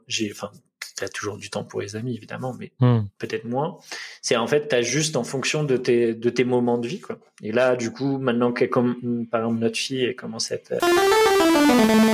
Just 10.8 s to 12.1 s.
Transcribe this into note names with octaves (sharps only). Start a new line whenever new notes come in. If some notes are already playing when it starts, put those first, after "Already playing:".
F4
G4
A4
G4
E4
D4
B3
A3
A3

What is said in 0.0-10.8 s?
enfin, tu as toujours du temps pour les amis évidemment, mais hmm. peut-être moins. C'est en fait, tu as juste en fonction de tes de tes moments de vie quoi. Et là, du coup, maintenant qu'elle comme par exemple notre fille, elle commence à être,